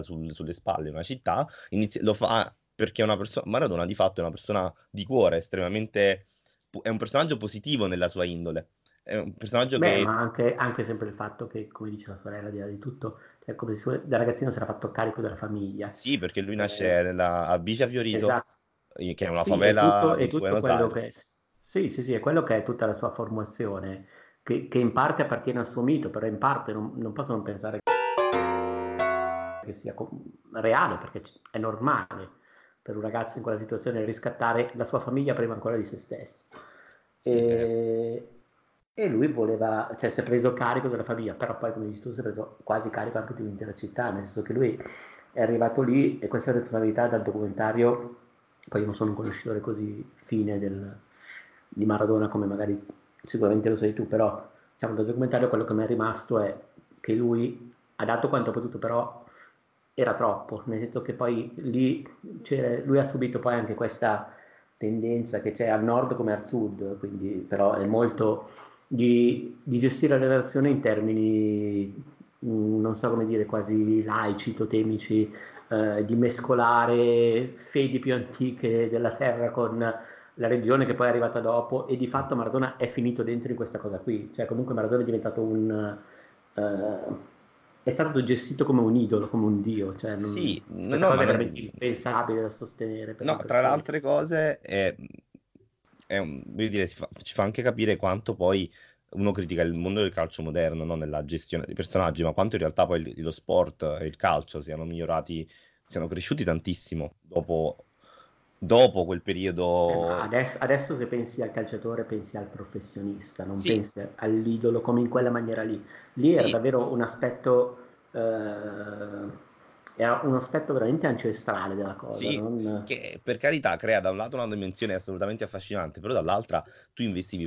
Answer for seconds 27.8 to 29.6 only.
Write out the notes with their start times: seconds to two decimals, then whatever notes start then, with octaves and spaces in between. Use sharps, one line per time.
27.87 G4 A#4 B4 A5 A#5
28.18 F#4 G#4 D5 G5 C6
28.32 F2 A#3 D5 A#5
28.99 C#5 E5 F#5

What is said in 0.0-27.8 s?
sul, sulle spalle una città, inizia, lo fa perché è una persona, Maradona di fatto è una persona di cuore, estremamente, è un personaggio positivo nella sua indole, è un personaggio Beh, che... ma anche, anche, sempre il fatto che, come dice la sorella, di, di tutto, cioè, come se da ragazzino si era fatto carico della famiglia. Sì, perché lui nasce eh, nella, a Bicia Fiorito, esatto. che è una favela sì, è tutto, è tutto quello che... Sì, sì, sì, è quello che è tutta la sua formazione, che, che in parte appartiene al suo mito, però in parte non, non possono pensare